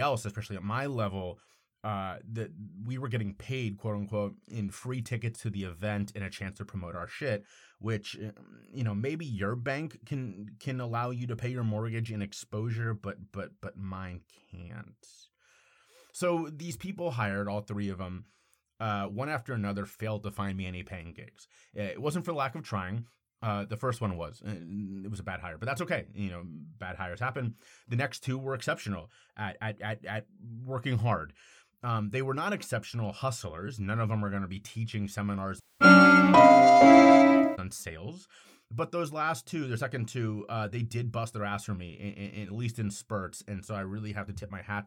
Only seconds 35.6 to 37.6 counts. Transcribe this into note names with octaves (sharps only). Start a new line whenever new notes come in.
F#3 C#4 D4 F6
C3 D#5 F5 B5
C#4 D#4 E4